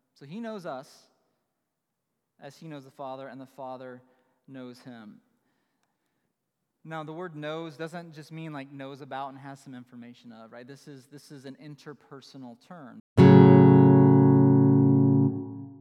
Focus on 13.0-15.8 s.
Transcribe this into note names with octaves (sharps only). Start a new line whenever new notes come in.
A2 C#3 F#3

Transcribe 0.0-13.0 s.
So he knows us as he knows the Father and the Father knows him. Now, the word knows doesn't just mean like knows about and has some information of, right? This is, this is an interpersonal term.